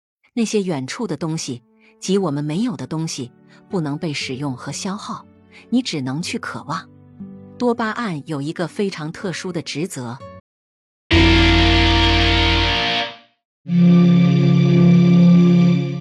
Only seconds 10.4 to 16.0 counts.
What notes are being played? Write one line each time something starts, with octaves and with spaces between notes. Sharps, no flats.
G1 F2 A#3 D4 E4
C#3 F3 D6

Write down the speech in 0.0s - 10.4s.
那些远处的东西，即我们没有的东西，不能被使用和消耗，你只能去渴望。多巴胺有一个非常特殊的职责：